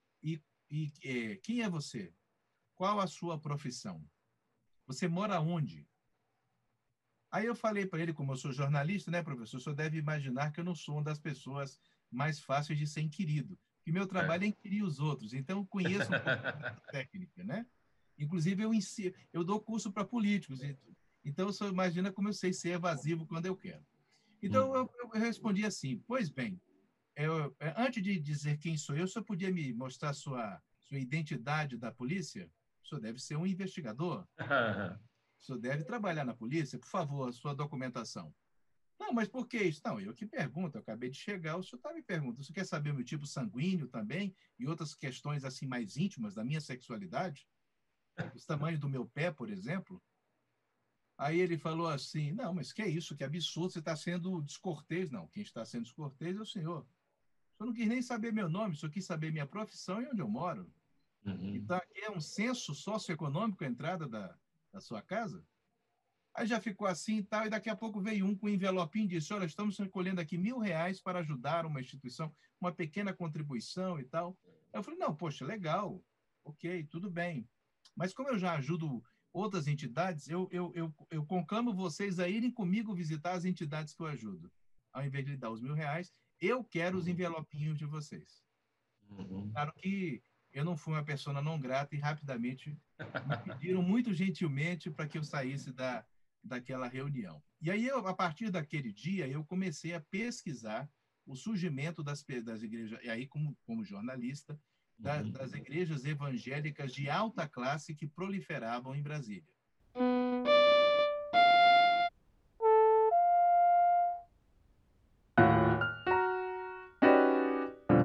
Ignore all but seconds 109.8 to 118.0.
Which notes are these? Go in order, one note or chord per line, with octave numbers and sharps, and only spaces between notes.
B3
D5
F5
A4
F5
D#1 A2 F4 F#4 F#5 F#6
F6
F#4 A#5
C#4 D#4 F#4 G4 B4 D5
F2 B2 D3 F3 G3